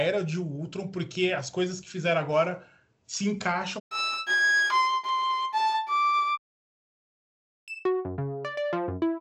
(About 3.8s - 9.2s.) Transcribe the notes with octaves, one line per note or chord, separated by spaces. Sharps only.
E6
G#6
C6
C6
A5
D6
E7
F#4
F#2
C#3
D5
D5
F3
F#2
E4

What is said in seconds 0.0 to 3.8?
era de Ultron, porque as coisas que fizeram agora se encaixam